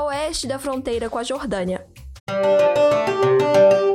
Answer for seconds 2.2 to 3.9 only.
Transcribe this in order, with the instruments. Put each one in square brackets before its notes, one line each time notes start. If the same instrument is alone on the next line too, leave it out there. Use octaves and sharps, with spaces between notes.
[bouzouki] G3
D4
F3
D4
A3
G4
C3
D4
G3
G4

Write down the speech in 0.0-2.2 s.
oeste da fronteira com a Jordânia.